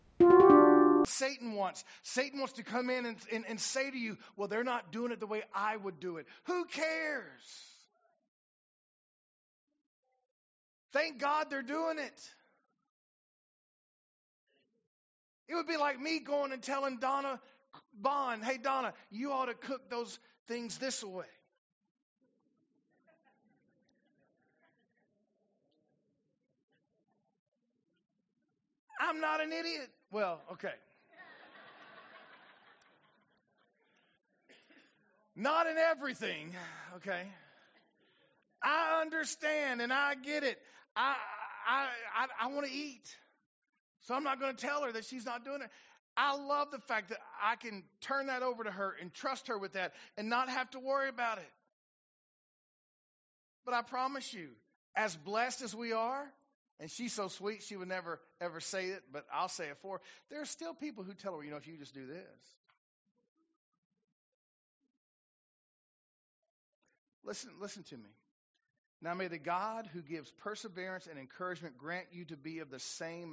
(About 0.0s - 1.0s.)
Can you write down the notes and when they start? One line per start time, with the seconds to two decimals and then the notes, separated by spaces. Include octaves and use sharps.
0.20 F4
0.30 F#4
0.40 G4
0.50 D4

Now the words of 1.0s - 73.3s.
Satan wants Satan wants to come in and, and, and say to you, Well, they're not doing it the way I would do it. Who cares? Thank God they're doing it. It would be like me going and telling Donna Bond, hey, Donna, you ought to cook those things this way. I'm not an idiot. Well, okay. not in everything, okay? I understand and I get it. I I I, I want to eat. So I'm not going to tell her that she's not doing it. I love the fact that I can turn that over to her and trust her with that and not have to worry about it. But I promise you, as blessed as we are, and she's so sweet, she would never ever say it, but I'll say it for her. There are still people who tell her, you know, if you just do this. Listen, listen to me. Now may the God who gives perseverance and encouragement grant you to be of the same